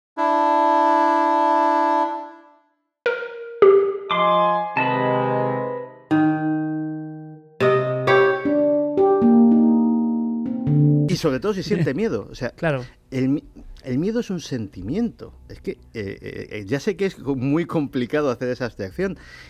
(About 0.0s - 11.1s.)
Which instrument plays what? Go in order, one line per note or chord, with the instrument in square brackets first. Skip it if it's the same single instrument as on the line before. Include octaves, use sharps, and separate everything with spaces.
[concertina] D4 E4
[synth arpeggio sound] A#4
G4
[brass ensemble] F3 D#5 G#5 [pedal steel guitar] C6 D6
[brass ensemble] C3 D#3 G#3 [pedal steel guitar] B4 D#5 A5
[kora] D#3
C3 D#5
E4 G4 C#5
[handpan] D4
G4
A#3
D#4
C4
D3